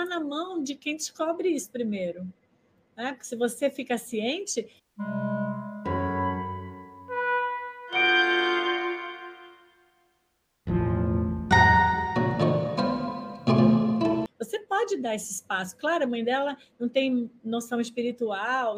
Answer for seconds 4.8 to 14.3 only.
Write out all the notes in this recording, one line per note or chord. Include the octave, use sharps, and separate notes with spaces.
C3 G3 G#3
F#2 A4 C#5 B5
B4
B2 D3 F4 F#5 G6 D7 G7
E1 A1 F3
E2 G#2 F#3 F#5 A#5
A#1 F#4
D3 F3 D#5 C#6
B3 C5 F5 B5
B2 A3 G#4 C6 D6
F3
E4 A4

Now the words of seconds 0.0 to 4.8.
na mão de quem descobre isso primeiro. Né? Porque se você fica ciente,